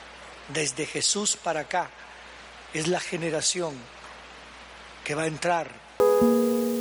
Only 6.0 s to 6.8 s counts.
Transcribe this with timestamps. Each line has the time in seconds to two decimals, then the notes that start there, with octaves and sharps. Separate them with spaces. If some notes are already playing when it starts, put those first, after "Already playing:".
Already playing: G#4 B4
6.21 A#3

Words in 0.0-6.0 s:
desde Jesús para acá, es la generación que va a entrar